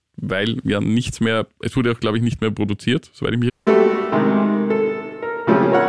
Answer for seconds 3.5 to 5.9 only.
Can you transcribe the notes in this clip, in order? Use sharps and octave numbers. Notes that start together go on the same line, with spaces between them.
G3 A3 F#4 G4 A4
C3 D#3 G#3
A4
A#4
C#3 F3 A3 C#4 G4 G#4
A#4 C#5 F#5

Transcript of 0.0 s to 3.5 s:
weil ja nichts mehr, es wurde auch glaube ich nicht mehr produziert, soweit ich mich